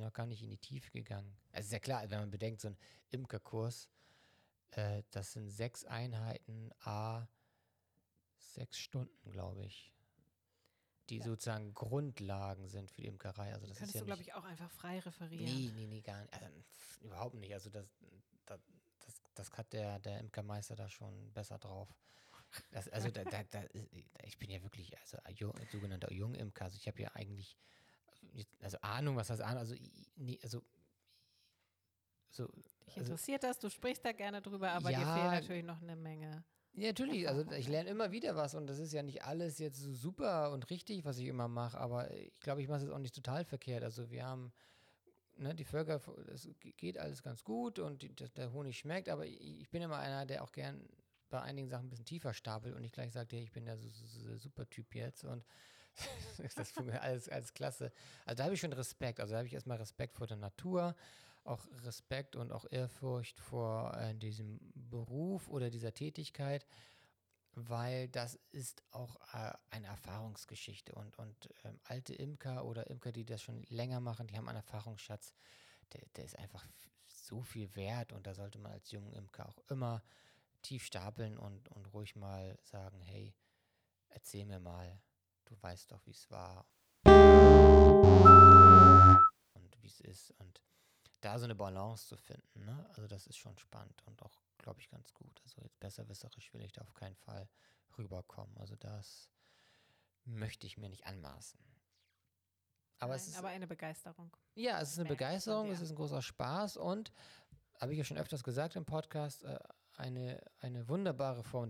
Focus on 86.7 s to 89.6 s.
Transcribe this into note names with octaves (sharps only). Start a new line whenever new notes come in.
D2 G#3 G4
F#2
E6